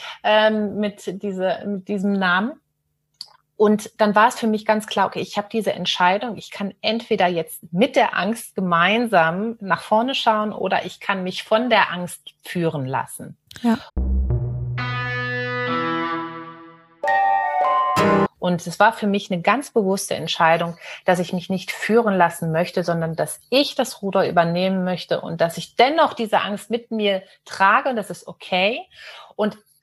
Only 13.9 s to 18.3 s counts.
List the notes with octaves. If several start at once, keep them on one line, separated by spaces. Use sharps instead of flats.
C2
B2
B3
E3
D5 G5 A5 A#6
F#5
D5 C6
E3 G3 G#3 D4 A#4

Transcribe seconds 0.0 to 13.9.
ähm, mit, diese, mit diesem Namen. Und dann war es für mich ganz klar, okay, ich habe diese Entscheidung. Ich kann entweder jetzt mit der Angst gemeinsam nach vorne schauen oder ich kann mich von der Angst führen lassen. Ja.